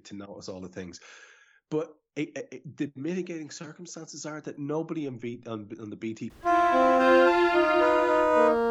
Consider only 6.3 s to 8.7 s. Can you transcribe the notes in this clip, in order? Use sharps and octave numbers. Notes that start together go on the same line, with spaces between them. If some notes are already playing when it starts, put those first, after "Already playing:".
E4 F4
C4
F4 C5
A5
D#4
B4
D#4
A#3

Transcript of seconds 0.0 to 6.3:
to notice all the things, but it, it, the mitigating circumstances are that nobody on, v, on, on, the BT